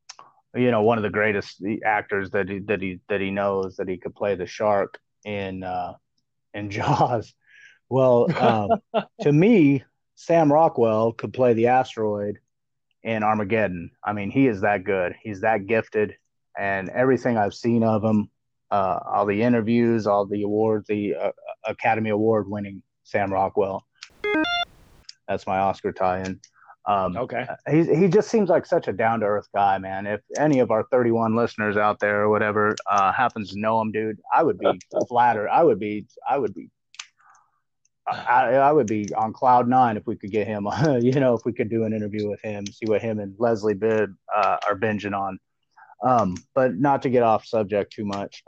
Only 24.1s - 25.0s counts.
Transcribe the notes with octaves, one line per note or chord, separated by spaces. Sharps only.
G#4
D#4
F5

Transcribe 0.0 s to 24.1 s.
you know, one of the greatest actors that he that he that he knows that he could play the shark in uh, in Jaws. Well, um, to me, Sam Rockwell could play the asteroid in Armageddon. I mean, he is that good. He's that gifted and everything I've seen of him, uh, all the interviews, all the awards, the uh, Academy Award winning Sam Rockwell.